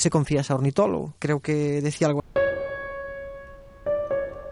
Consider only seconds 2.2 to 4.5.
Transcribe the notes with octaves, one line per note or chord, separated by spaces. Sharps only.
C#5
D5
C#5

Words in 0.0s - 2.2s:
se confiesa ornitólogo. Creo que decía algo